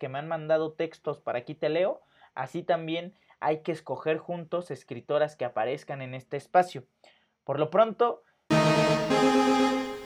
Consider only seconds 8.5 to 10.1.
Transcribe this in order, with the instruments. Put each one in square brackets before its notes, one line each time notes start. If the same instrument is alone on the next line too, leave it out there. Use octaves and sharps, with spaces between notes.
[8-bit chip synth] D#3 A3 D#4
C4 G#4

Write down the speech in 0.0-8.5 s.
que me han mandado textos para aquí te leo, así también hay que escoger juntos escritoras que aparezcan en este espacio. Por lo pronto,